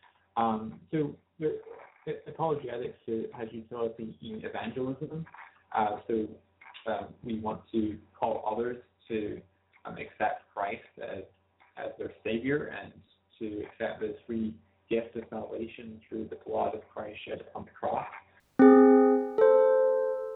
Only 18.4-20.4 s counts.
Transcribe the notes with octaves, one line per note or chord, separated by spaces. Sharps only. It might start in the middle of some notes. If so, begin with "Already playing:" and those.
C4 G#4
A4 C5